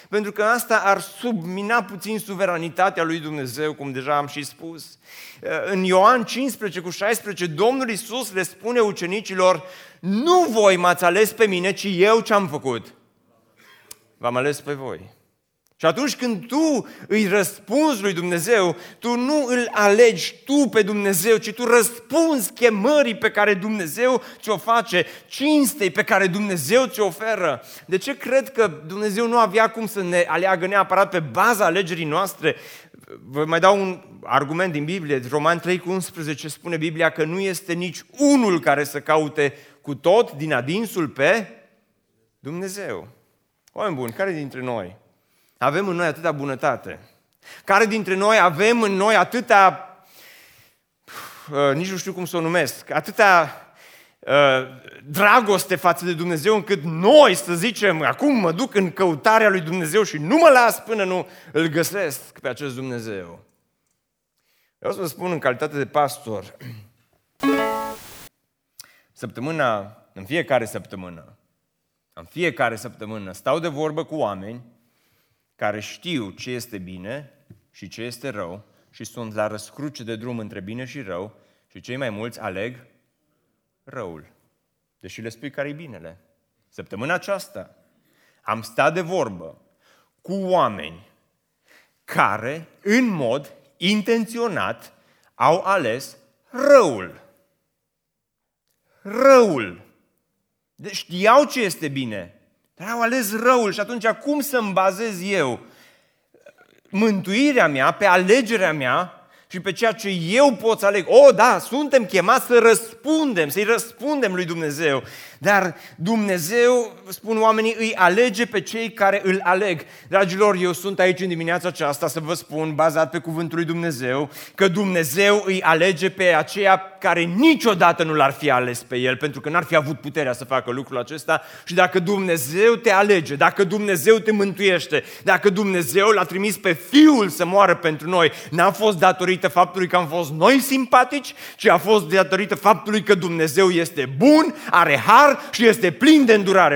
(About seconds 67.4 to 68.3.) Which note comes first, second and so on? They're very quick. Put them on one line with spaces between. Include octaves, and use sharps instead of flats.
C#4 A4 C#5 A3